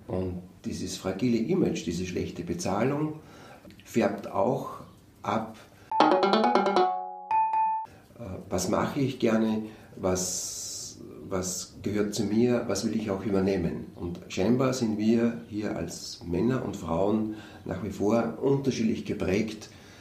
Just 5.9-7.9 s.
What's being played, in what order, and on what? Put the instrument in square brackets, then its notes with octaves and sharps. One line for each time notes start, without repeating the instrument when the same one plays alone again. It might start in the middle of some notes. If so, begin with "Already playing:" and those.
[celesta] A5
[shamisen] D#3 [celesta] G#5
[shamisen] F#3
G3
A3
[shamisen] B3 [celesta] G#5
[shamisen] G3
G3
F#3
[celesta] A5
A5